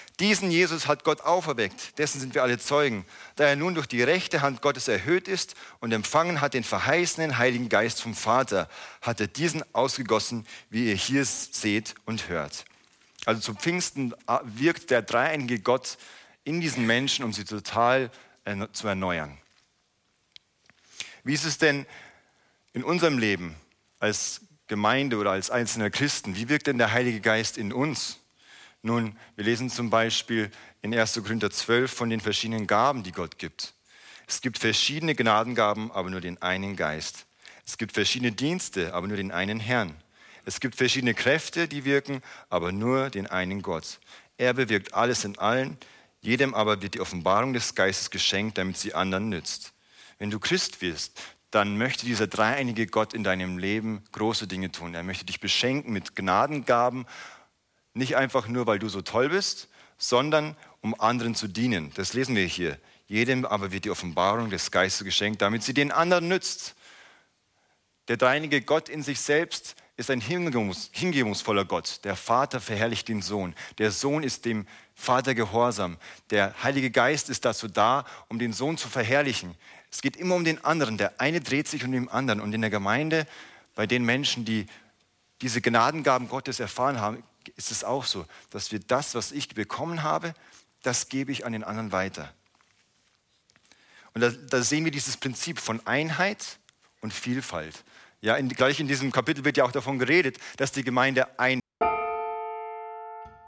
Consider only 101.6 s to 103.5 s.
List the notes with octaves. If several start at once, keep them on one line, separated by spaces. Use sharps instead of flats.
A4 F5 D#6 D7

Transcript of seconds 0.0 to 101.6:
Diesen Jesus hat Gott auferweckt. Dessen sind wir alle Zeugen. Da er nun durch die rechte Hand Gottes erhöht ist und empfangen hat den verheißenen Heiligen Geist vom Vater, hat er diesen ausgegossen, wie ihr hier seht und hört. Also zum Pfingsten äh, wirkt der dreieinige Gott in diesen Menschen, um sie total zu erneuern. Wie ist es denn in unserem Leben als Gemeinde oder als einzelner Christen? Wie wirkt denn der Heilige Geist in uns? Nun, wir lesen zum Beispiel in 1. Korinther 12 von den verschiedenen Gaben, die Gott gibt. Es gibt verschiedene Gnadengaben, aber nur den einen Geist. Es gibt verschiedene Dienste, aber nur den einen Herrn. Es gibt verschiedene Kräfte, die wirken, aber nur den einen Gott. Er bewirkt alles in allen, jedem aber wird die Offenbarung des Geistes geschenkt, damit sie anderen nützt. Wenn du Christ wirst, dann möchte dieser dreieinige Gott in deinem Leben große Dinge tun. Er möchte dich beschenken mit Gnadengaben, nicht einfach nur, weil du so toll bist, sondern um anderen zu dienen. Das lesen wir hier. Jedem aber wird die Offenbarung des Geistes geschenkt, damit sie den anderen nützt. Der dreinige Gott in sich selbst ist ein hingebungsvoller Gott. Der Vater verherrlicht den Sohn. Der Sohn ist dem Vater gehorsam. Der Heilige Geist ist dazu da, um den Sohn zu verherrlichen. Es geht immer um den anderen. Der eine dreht sich um den anderen. Und in der Gemeinde, bei den Menschen, die diese Gnadengaben Gottes erfahren haben, ist es auch so, dass wir das, was ich bekommen habe, das gebe ich an den anderen weiter. Und da, da sehen wir dieses Prinzip von Einheit und Vielfalt. Ja, in, gleich in diesem Kapitel wird ja auch davon geredet, dass die Gemeinde ein